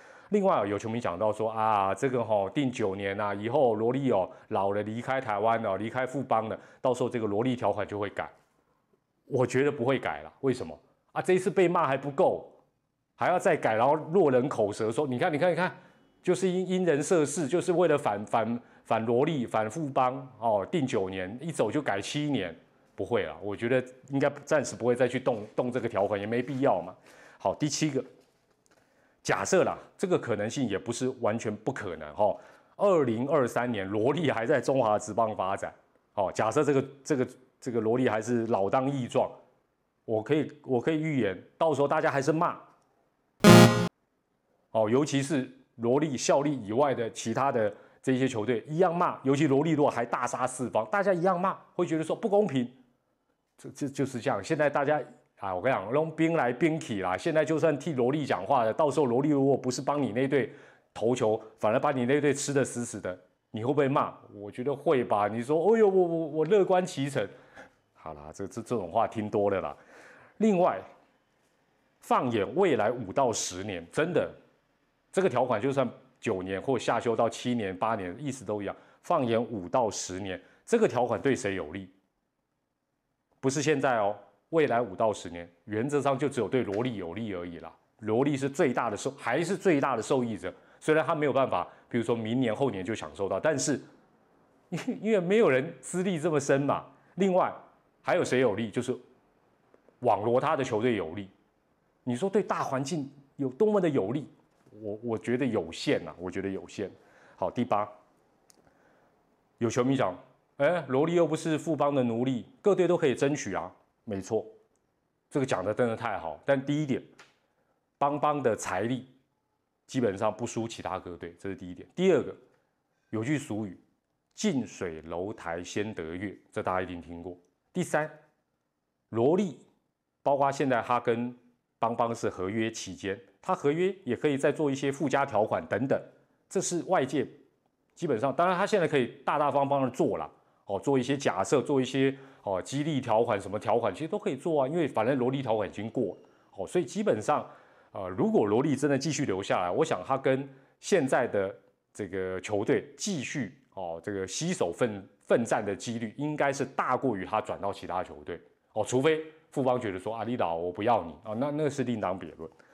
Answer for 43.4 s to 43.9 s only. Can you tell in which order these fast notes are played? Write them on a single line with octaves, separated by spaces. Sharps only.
G#3 F3 A#2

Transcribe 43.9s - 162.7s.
哦，尤其是萝莉效力以外的其他的这些球队一样骂，尤其萝莉如果还大杀四方，大家一样骂，会觉得说不公平，这这就是这样。现在大家。啊，我跟你讲，用兵来兵去啦。现在就算替萝莉讲话的，到时候萝莉如果不是帮你那队投球，反而把你那队吃的死死的，你会不会骂？我觉得会吧。你说，哦呦，我我我乐观其成。好啦，这这这种话听多了啦。另外，放眼未来五到十年，真的，这个条款就算九年或下修到七年、八年，意思都一样。放眼五到十年，这个条款对谁有利？不是现在哦。未来五到十年，原则上就只有对萝莉有利而已啦。萝莉是最大的受，还是最大的受益者。虽然他没有办法，比如说明年后年就享受到，但是因因为没有人资历这么深嘛。另外还有谁有利？就是网罗他的球队有利。你说对大环境有多么的有利？我我觉得有限啊，我觉得有限。好，第八，有球迷讲，哎，萝莉又不是富邦的奴隶，各队都可以争取啊。没错，这个讲的真的太好。但第一点，邦邦的财力基本上不输其他各队，这是第一点。第二个，有句俗语，“近水楼台先得月”，这大家一定听过。第三，萝莉，包括现在他跟邦邦是合约期间，他合约也可以再做一些附加条款等等，这是外界基本上，当然他现在可以大大方方的做了。哦，做一些假设，做一些哦激励条款，什么条款其实都可以做啊，因为反正萝莉条款已经过，哦，所以基本上，呃，如果萝莉真的继续留下来，我想他跟现在的这个球队继续哦这个携手奋奋战的几率，应该是大过于他转到其他球队，哦，除非富邦觉得说阿里岛我不要你啊，那那是另当别论。